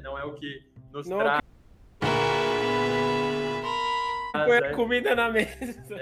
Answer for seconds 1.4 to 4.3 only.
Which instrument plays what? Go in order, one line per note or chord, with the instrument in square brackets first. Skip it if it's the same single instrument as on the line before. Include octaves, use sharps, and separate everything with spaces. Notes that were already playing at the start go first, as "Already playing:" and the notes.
[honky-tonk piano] D2 A#2 [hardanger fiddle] F#4 A#4 [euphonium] G#4 [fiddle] B4 E5
[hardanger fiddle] B3
[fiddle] A#4 [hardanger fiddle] B5 [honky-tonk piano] C6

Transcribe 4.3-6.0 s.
Não é o que põe a comida na mesa.